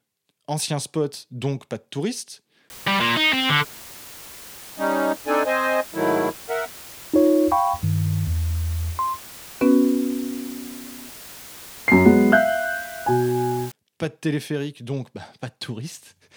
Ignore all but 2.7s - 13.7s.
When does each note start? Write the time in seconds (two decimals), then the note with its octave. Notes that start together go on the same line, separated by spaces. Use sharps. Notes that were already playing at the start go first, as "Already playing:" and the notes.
2.87 G3
3.00 A#2
3.16 D#4
3.33 C4
3.49 D3
4.78 G3 C#4 D#4
5.27 C4 D4 D#4 A4 D5 G#5
5.46 C4 C5 D#5 G#5
5.94 G#2 D#3 F#3 A3 E4
6.49 A#4 E5 F#5
7.14 D#4 F4 C#5
7.52 F5 G5 B5 C#6
7.83 G2 D#3
8.27 E2
8.99 C6
9.61 B3 C#4 F#4 B4
11.88 F#2 C7
12.05 F#3 G#3 B3
12.32 E5 F5 F#6 G6
13.06 B2 G#5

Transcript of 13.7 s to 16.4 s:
pas de téléphérique, donc bah, pas de touristes.